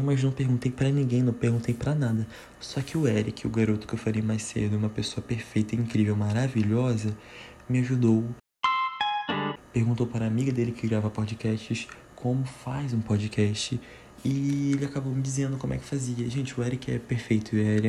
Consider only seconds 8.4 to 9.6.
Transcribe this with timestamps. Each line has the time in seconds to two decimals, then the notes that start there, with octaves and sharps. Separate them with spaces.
8.64 C6 E6
9.01 G#5
9.29 D3 G3 G#3 A#3 D4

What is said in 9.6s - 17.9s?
perguntou para a amiga dele que grava podcasts como faz um podcast e ele acabou me dizendo como é que fazia. Gente, o Eric é perfeito, ele